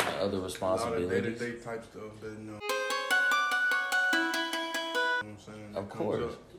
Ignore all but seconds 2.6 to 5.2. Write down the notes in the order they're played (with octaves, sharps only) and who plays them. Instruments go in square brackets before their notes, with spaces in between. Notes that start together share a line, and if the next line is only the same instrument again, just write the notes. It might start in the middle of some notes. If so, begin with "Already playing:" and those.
Already playing: [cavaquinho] G#4
C5
C#5
F#5
D6
F#5
C#5
F#5
E4
E4
E4
E4
B4